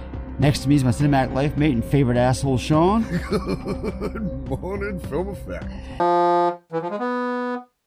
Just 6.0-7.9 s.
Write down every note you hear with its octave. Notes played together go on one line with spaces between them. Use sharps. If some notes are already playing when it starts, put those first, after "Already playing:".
Already playing: F3
E3
F3
G#3
B3